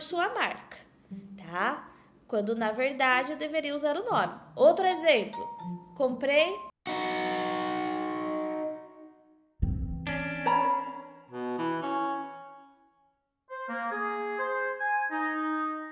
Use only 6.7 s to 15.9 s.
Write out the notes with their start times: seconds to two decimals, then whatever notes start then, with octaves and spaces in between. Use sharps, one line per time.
6.87 D#4 F#4
9.62 E3 C4
10.07 C#4 D4
10.46 C#5 A#5 B5
11.30 B2
11.58 E3
11.82 C#4
13.50 C5
13.69 A#3
13.91 G#4
14.38 C5
14.80 G#5
15.12 D#4